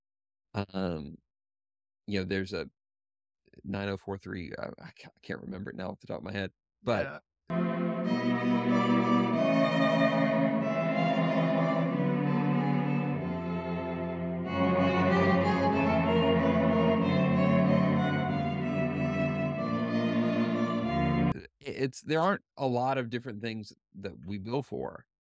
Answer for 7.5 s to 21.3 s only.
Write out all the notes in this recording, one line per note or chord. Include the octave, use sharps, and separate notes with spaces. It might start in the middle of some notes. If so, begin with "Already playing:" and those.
Already playing: C3 F3 A3 C4
B2 G3 B3 E4 D#5
D#5
D5
D5
C#3 E3 A3 D#5
C#3 E3 G#3 C4 F4 E5
F5
D#5
D5
D3 F#3 B3 B4
A4
G#4
A4
F2 C3 F3 A4
F#2 C#3 F3 G#3 C#4 F#4
F#4
G4
G#4
F2 C#3 E3 A3 A4
A#4
B4
A#4
F#2 D3 F#3 A3 C4 C5
C#5
D#5
F#5
F2 D3 G3 B3 F5
E5
E5
A#2 F3 A3 D4 F4 D5
D#5
D#5
D5
D#2 D3 F3 F5